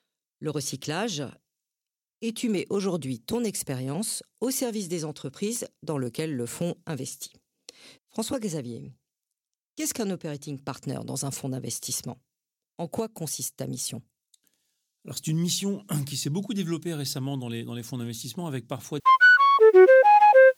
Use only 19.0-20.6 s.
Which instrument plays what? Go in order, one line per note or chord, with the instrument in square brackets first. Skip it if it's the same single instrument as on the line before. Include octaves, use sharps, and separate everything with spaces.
[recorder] C6
F#6
C#6
A4
F#4
C5
G#5
G#5
C5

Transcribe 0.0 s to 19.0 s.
le recyclage, et tu mets aujourd'hui ton expérience au service des entreprises dans lesquelles le fonds investit. François Xavier, qu'est-ce qu'un operating partner dans un fonds d'investissement? En quoi consiste ta mission? Alors c'est une mission qui s'est beaucoup développée récemment dans les, fonds d'investissement avec parfois